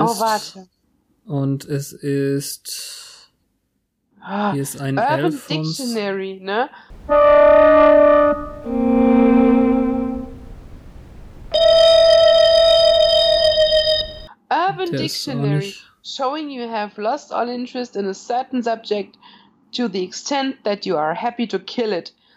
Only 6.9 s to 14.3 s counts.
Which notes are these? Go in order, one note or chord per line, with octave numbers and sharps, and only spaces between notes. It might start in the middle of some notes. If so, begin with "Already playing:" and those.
D4 D5 D#5
A#3 C4
D#5 E5